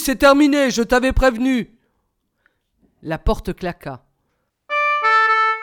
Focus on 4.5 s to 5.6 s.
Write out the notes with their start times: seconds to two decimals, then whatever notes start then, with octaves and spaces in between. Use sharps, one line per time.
4.71 D5
5.04 A4
5.28 A4